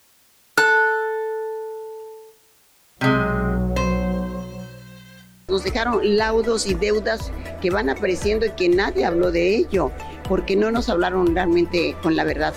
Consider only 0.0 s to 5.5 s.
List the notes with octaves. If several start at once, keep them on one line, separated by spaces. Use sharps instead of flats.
A4 F#6
B1 C3 F#3 G#3
C5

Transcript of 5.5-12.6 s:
Nos dejaron laudos y deudas que van apareciendo y que nadie habló de ello, porque no nos hablaron realmente con la verdad.